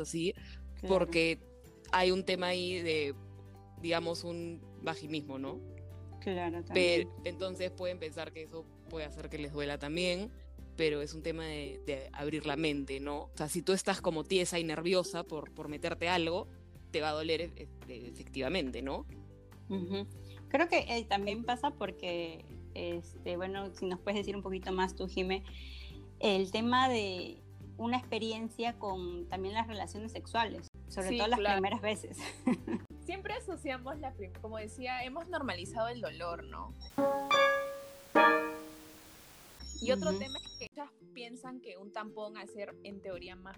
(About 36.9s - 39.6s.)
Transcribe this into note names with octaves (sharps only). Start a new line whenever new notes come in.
C#4
C#5 D6
D#4 A#4 D5 G#5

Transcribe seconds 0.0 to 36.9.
así, porque hay un tema ahí de, digamos, un vaginismo, ¿no? Claro, también. Pero, entonces pueden pensar que eso puede hacer que les duela también, pero es un tema de, abrir la mente, ¿no? O sea, si tú estás como tiesa y nerviosa por, por meterte algo, te va a doler e, e, efectivamente, ¿no? Creo que eh, también pasa porque, este, bueno, si nos puedes decir un poquito más tú, Jime, el tema de una experiencia con también las relaciones sexuales, sobre todo las primeras veces. Siempre asociamos la como decía, hemos normalizado el dolor, ¿no?